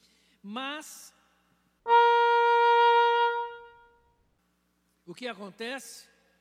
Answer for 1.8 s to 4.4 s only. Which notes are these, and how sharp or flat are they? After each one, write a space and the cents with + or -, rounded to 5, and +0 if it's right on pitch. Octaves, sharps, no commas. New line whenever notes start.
A#4 +20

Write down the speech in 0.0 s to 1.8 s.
Mas,